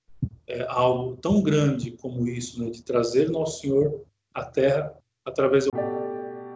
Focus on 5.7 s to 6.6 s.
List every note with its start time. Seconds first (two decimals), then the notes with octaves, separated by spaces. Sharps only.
5.73 B2 A3 G4 D5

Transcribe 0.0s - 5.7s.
é, algo tão grande como isso, né, de trazer Nosso Senhor à Terra através da